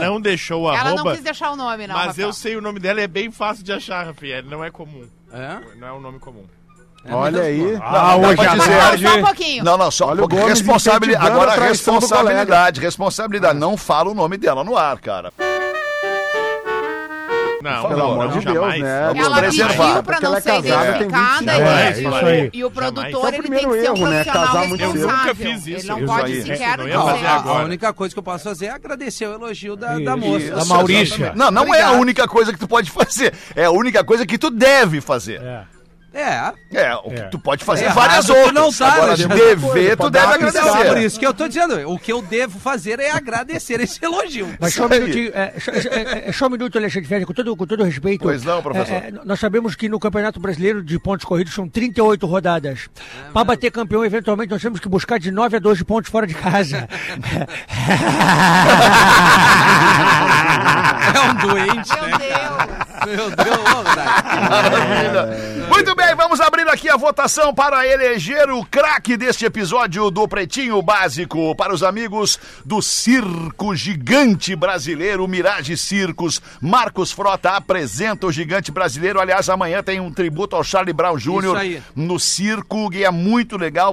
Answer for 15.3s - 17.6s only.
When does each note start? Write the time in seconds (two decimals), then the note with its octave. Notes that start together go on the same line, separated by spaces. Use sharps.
15.39 F#4 D5
15.60 D5
15.74 D#5
15.82 D5
16.03 G4
16.34 A4
16.66 F#4 A4
16.82 D4
16.87 D#4
17.09 D#4
17.29 F#4 A#4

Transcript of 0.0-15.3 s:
não deixou o Ela arroba, não quis deixar o nome, não. mas eu sei o nome dela e é bem fácil de achar, Rafael. Não é comum. É? Não é um nome comum. Olha aí. Ah, Não, dá hoje à dizer- tarde. Só um pouquinho. Não, não, só Olha o Gomes incentivando Agora, responsabilidade, responsabilidade. Não fala o nome dela no ar, cara.